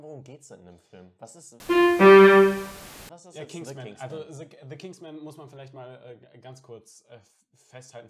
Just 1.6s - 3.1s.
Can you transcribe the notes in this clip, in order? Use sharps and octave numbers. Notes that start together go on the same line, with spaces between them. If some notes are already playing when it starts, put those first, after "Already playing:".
F4
G3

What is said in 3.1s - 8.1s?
was ist ja Kingsman. The Kingsman? Also The, The Kingsman muss man vielleicht mal äh, ganz kurz äh, festhalten